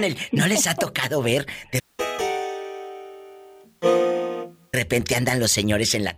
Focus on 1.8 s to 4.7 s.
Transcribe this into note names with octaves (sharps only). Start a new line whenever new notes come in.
B3 E4 G#4 D#5 E5 G5
D#4 F#4 G4 A4 D5 F#5
F3 A#3 B3 D4 D#4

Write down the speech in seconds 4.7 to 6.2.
repente andan los señores en la